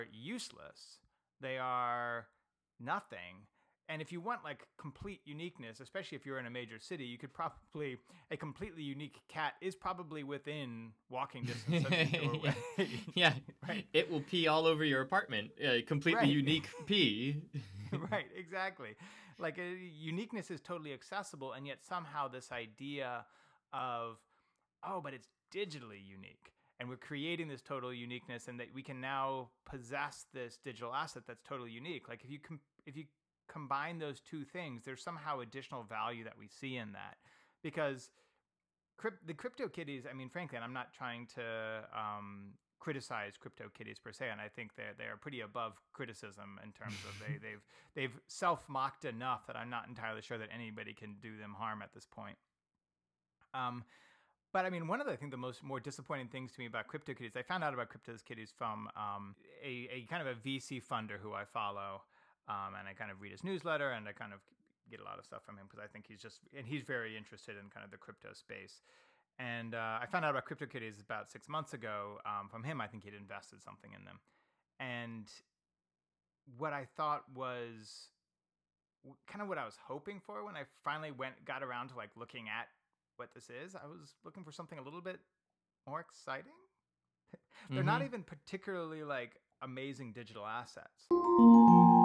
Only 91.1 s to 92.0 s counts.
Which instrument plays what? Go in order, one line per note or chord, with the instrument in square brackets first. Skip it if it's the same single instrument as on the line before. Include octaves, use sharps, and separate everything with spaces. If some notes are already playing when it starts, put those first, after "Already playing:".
[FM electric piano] F4 [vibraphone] C6
[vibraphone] A#5
[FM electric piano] A#3 [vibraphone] A#5
[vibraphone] G#5
[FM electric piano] F3 [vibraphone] G5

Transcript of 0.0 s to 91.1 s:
useless, they are nothing and if you want like complete uniqueness, especially if you're in a major city, you could probably a completely unique cat is probably within walking distance of yeah, right. It will pee all over your apartment. A completely right. unique pee. right, exactly. Like a, uh, uniqueness is totally accessible, and yet somehow this idea of oh, but it's digitally unique and we're creating this total uniqueness and that we can now possess this digital asset that's totally unique like if you com- if you combine those two things, there's somehow additional value that we see in that because crypt- the crypto kitties. I mean, frankly, and I'm not trying to um, criticize crypto kitties per se, and I think they they are pretty above criticism in terms of they they've they've self mocked enough that I'm not entirely sure that anybody can do them harm at this point. Um, but I mean, one of the I think the most more disappointing things to me about CryptoKitties, I found out about CryptoKitties from um, a, a kind of a VC funder who I follow, um, and I kind of read his newsletter and I kind of get a lot of stuff from him because I think he's just and he's very interested in kind of the crypto space. And uh, I found out about CryptoKitties about six months ago um, from him. I think he'd invested something in them, and what I thought was kind of what I was hoping for when I finally went got around to like looking at what this is. I was looking for something a little bit more exciting. They're mm-hmm. not even particularly like amazing digital assets.